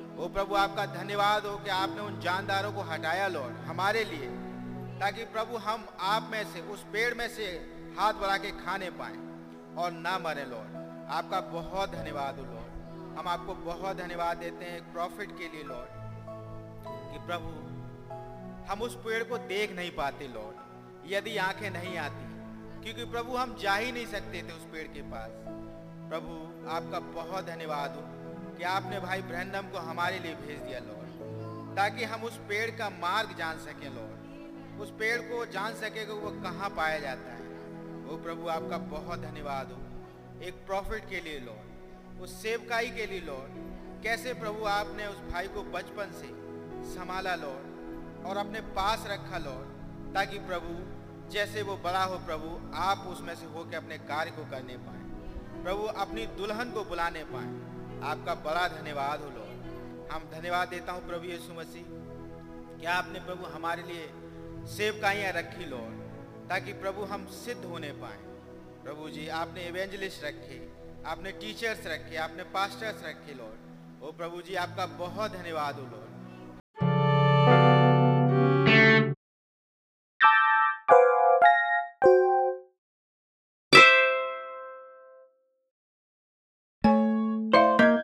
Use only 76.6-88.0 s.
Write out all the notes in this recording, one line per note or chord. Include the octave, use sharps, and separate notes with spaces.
C#3 F3 A4 D5
B3 F#4 G4 B4 F5
C#4 F#4 G4
D3 A3
A5 D6 E6 G6 A6 A#6
B4 C5 F5 F#5 G#5 D6
F5 G#5 A#6
F#4 C5 G5
C5 E5 D6
A3 C#5 G#5
E4 C5 D5 E5 F5
A#3 D#5 G6 G#6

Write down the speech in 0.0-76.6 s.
वो प्रभु, आपका धन्यवाद हो कि आपने उन जानदारों को हटाया लॉर्ड हमारे लिए, ताकि प्रभु हम आप में से, उस पेड़ में से हाथ बढ़ा के खाने पाए और ना मरे लॉर्ड आपका बहुत धन्यवाद हो लॉर्ड हम आपको बहुत धन्यवाद देते हैं प्रॉफिट के लिए लॉर्ड कि प्रभु, हम उस पेड़ को देख नहीं पाते लॉर्ड यदि आँखें नहीं आती क्योंकि प्रभु, हम जा ही नहीं सकते थे उस पेड़ के पास। प्रभु, आपका बहुत धन्यवाद हो कि आपने भाई ब्रहणम को हमारे लिए भेज दिया, लॉर्ड, ताकि हम उस पेड़ का मार्ग जान सकें, लॉर्ड। उस पेड़ को जान सके कि वो कहाँ पाया जाता है। वो प्रभु, आपका बहुत धन्यवाद हो। एक प्रॉफिट के लिए, लॉर्ड, उस सेवकाई के लिए, लॉर्ड, कैसे प्रभु आपने उस भाई को बचपन से संभाला, लॉर्ड, और अपने पास रखा, लॉर्ड, ताकि प्रभु जैसे वो बड़ा हो प्रभु, आप उसमें से होकर अपने कार्य को करने पाए। प्रभु, अपनी दुल्हन को बुलाने पाए। आपका बड़ा धन्यवाद हो लॉर्ड। हम धन्यवाद देता हूँ प्रभु यीशु मसीह। क्या आपने प्रभु हमारे लिए सेवकाइयाँ रखी लॉर्ड, ताकि प्रभु हम सिद्ध होने पाए? प्रभु जी, आपने इवेंजलिस्ट रखे, आपने टीचर्स रखे, आपने पास्टर्स रखे लॉर्ड। ओ प्रभु जी, आपका बहुत धन्यवाद हो लॉर्ड।